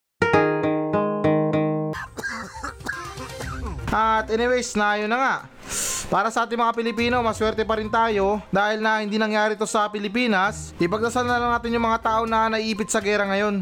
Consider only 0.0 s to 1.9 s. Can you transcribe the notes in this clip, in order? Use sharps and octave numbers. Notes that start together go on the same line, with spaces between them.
A#4
D#3 G#4
D#3
G#3
D#3
D#3